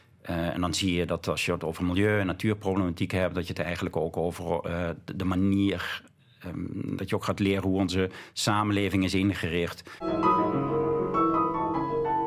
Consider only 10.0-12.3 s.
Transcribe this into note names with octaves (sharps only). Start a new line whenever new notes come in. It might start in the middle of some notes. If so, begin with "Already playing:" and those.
Already playing: E3 F#3 E5 G#5
G#2
F#3 B5 D#6
G#2
C#3
F#2
F#2
F#3
E3 C#6 E6
G#2
B5 D#6
E3
A5 C#6
G#2
C#3 G#5 B5
F#2
F#5 A5